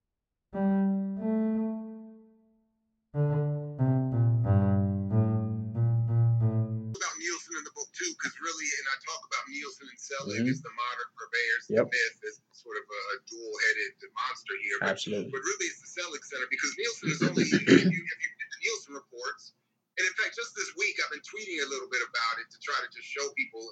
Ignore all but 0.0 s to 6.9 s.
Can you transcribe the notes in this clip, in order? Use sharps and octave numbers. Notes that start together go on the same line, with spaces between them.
G3
A3
D3
C3
A#2
G2
A2
A#2
A#2
A2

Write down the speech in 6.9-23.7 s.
about Nielsen in the book too, because really, and I talk about Nielsen and Selig mm-hmm. as the modern purveyors yep. of myth, as sort of a, a dual-headed monster here. But, Absolutely. But really, it's the Selig Center because Nielsen is only if you, if you the Nielsen reports. And in fact, just this week, I've been tweeting a little bit about it to try to just show people